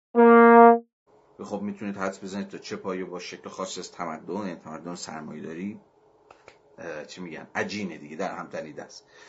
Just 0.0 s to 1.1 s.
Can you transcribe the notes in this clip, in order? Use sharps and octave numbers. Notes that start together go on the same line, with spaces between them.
A#3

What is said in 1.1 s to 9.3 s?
خب می‌تونید حدس بزنید تا چه پایه با شکل خاصی از تمدن یعنی تمدن داری چی میگن؟ عجینه دیگه در هم تنیده است